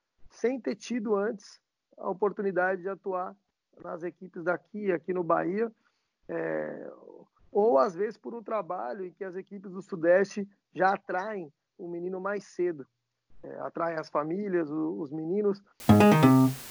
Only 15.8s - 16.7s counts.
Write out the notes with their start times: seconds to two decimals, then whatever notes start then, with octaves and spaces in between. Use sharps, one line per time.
15.89 G#2
16.00 G#3
16.11 D#3
16.23 C3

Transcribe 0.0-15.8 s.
sem ter tido antes a oportunidade de atuar nas equipes daqui, aqui no Bahia, é, ou às vezes por um trabalho em que as equipes do Sudeste já atraem o menino mais cedo, é, atraem as famílias, o, os meninos,